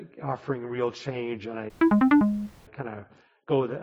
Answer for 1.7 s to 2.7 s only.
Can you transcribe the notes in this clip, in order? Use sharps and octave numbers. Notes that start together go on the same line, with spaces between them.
E4
G#3
C4
D4
G#3